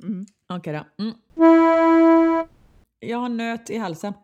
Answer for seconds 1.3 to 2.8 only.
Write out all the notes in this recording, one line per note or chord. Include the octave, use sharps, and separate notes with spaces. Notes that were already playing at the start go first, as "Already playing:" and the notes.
E4